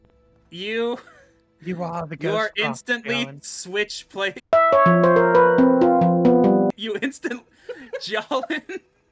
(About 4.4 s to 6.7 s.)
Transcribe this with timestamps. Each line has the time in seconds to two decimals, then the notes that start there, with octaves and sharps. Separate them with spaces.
4.53 E5
4.73 C#5
4.86 F3
5.04 C5
5.16 A#4
5.35 B4
5.58 C4
5.81 F4
6.01 F3
6.25 B3
6.44 G3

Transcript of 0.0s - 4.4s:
you you are the ghost. you are instantly Gialin. switch play.